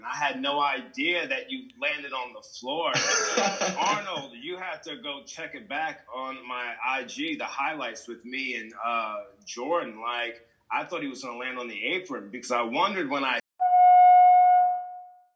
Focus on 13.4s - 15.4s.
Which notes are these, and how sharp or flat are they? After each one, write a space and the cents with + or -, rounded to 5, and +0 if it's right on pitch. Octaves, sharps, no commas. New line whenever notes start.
F#5 -35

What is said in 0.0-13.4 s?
I had no idea that you landed on the floor. Arnold, you have to go check it back on my IG, the highlights with me and uh, Jordan. Like I thought he was gonna land on the apron because I wondered when I